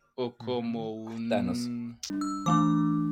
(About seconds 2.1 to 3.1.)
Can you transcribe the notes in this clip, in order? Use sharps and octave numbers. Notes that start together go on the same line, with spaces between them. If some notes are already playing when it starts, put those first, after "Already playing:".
Already playing: G3 D4
E6
E3 A3 D4 D6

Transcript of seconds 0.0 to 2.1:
o como un...